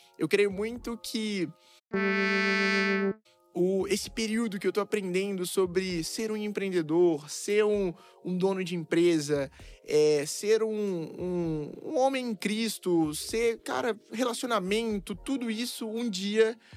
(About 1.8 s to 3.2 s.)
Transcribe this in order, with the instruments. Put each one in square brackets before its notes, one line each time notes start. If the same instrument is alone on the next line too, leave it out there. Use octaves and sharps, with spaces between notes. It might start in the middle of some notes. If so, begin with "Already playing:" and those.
[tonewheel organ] G3 [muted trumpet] A3